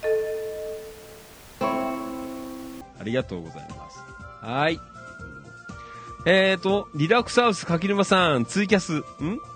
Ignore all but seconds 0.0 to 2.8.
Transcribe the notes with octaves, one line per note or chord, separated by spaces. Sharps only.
A4 D#5
C4 E4 C#5